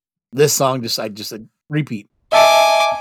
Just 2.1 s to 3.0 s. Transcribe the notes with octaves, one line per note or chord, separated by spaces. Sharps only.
D#5 E5 G#5 A5 D6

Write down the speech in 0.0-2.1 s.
this song just, I just like, repeat,